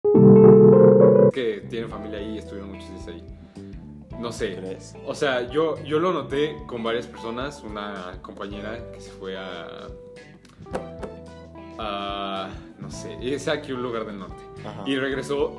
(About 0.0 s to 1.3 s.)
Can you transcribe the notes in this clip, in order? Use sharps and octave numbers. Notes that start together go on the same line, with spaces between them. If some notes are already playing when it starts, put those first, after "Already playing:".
G#4
C3 D#3 G3 A#3 D#4 G4 A4
A4
F#4 G#4
A#4 C5
B4 C#5
B4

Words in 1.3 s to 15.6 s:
que tienen familia ahí y estuvieron muchos días ahí. No sé. ¿Crees? O sea, yo, yo lo noté con varias personas. Una compañera que se fue a. a no sé, es aquí un lugar del norte. Ajá. Y regresó